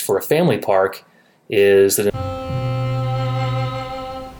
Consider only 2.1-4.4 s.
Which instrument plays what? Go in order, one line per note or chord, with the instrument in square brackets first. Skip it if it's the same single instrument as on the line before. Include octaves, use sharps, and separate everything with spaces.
[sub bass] F#2 [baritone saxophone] C4
[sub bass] B2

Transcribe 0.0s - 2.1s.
for a family park is that in